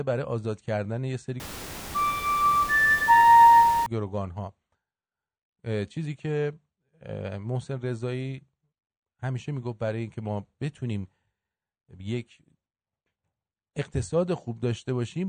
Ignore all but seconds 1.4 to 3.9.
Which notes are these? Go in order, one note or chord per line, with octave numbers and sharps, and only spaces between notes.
D6
A6
A#5